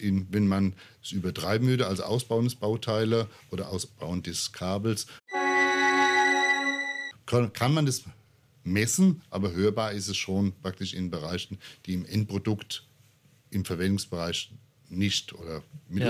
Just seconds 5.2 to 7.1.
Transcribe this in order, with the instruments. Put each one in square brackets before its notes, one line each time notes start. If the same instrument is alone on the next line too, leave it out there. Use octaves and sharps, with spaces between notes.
[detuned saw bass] C#4 [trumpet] F#4 [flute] G#5 [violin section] B6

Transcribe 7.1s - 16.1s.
kann, kann man das messen, aber hörbar ist es schon praktisch in Bereichen, die im Endprodukt im Verwendungsbereich nicht oder mit Ja.